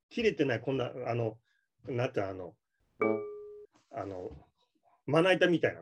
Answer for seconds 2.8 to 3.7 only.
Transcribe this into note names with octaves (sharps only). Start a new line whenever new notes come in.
A2 G#4